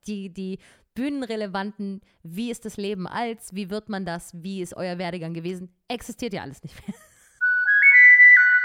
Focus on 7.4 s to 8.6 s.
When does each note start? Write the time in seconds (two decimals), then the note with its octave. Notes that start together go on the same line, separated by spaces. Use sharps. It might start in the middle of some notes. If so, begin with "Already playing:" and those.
7.42 F#6
7.67 G#6
7.82 C#7
7.93 B6
8.18 B6
8.37 F#6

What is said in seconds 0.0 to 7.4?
Die, die bühnenrelevanten, wie ist das Leben als, wie wird man das, wie ist euer Werdegang gewesen, existiert ja alles nicht mehr.